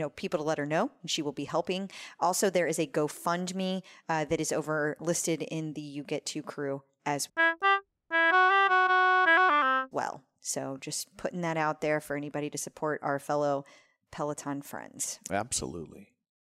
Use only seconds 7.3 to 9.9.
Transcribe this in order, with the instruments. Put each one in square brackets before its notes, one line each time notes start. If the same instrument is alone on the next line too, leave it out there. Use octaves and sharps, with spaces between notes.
[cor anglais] E4
G4
E4
F#4
G4
F#4
F#4
E4
F#4
D4
C4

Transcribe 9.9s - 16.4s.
well so just putting that out there for anybody to support our fellow peloton friends Absolutely.